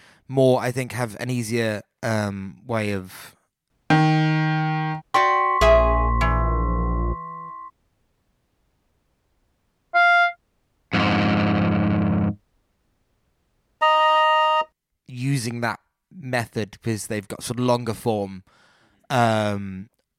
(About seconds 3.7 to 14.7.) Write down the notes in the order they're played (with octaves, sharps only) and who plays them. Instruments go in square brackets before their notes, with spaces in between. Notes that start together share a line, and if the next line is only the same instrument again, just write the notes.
[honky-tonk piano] D#3
[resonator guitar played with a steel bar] F#4 D5 G5 [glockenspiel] C6 C#6 B6
[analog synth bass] A#1 [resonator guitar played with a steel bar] G#4 E5 G#5
[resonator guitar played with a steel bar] E3
[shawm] F5
[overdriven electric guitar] F2 G#2
[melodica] D#5 A#5